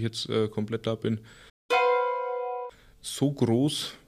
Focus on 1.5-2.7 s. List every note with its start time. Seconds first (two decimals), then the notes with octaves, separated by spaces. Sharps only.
1.70 B4 C5 F5 F#5